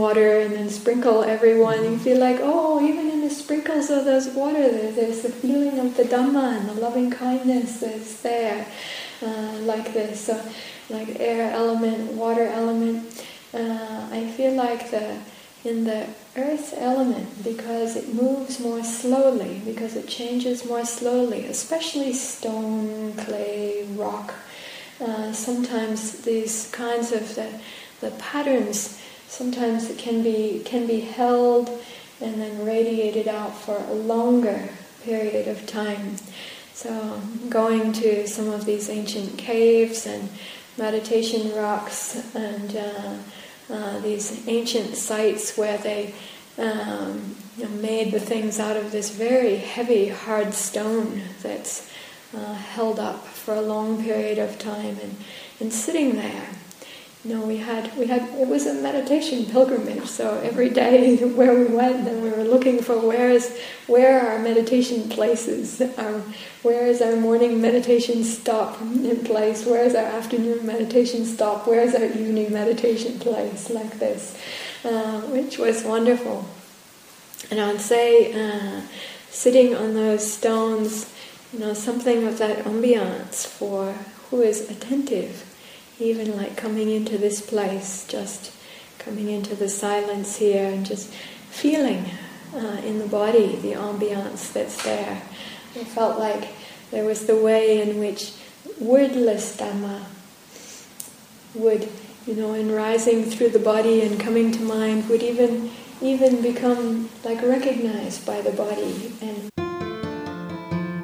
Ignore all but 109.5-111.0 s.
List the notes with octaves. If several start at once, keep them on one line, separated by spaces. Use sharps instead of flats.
F4
A3
D4
F3
E4
F3